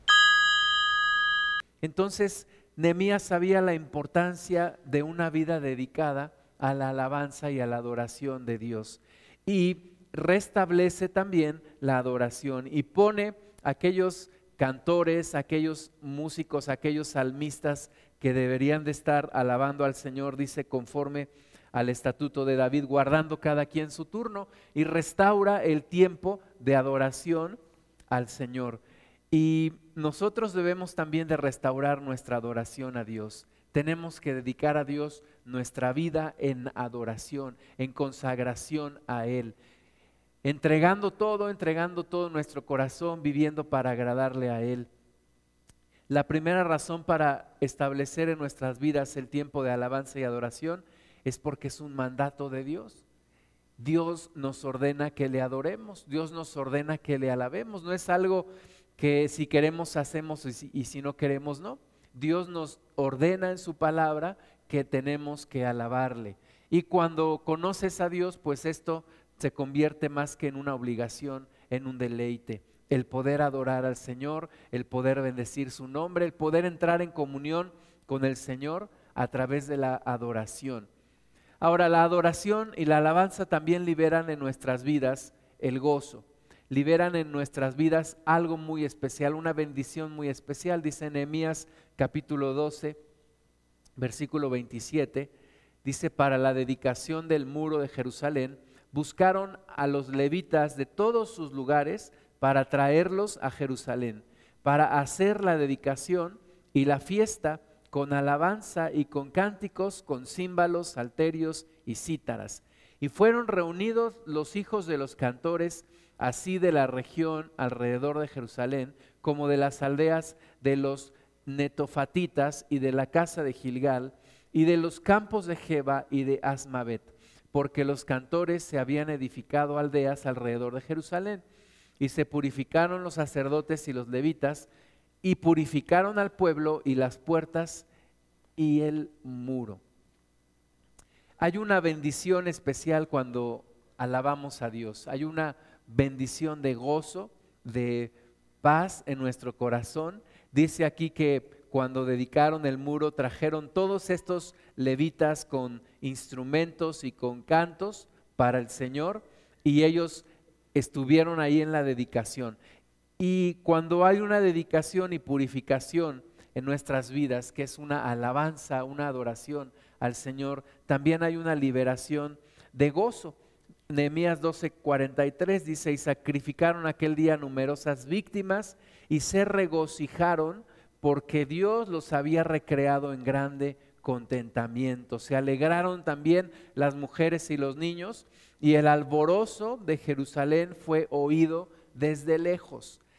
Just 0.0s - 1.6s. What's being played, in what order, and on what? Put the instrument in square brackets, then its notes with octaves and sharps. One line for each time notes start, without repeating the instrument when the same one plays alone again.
[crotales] D#6 G#6 G7